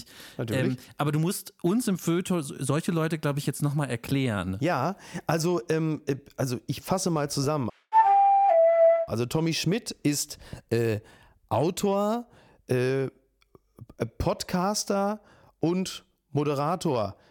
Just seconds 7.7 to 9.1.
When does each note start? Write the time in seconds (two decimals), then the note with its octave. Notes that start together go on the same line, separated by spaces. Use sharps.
7.93 A5
8.04 G5
8.49 E5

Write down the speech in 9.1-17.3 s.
Also Tommy Schmidt ist äh, Autor, äh, Podcaster und Moderator.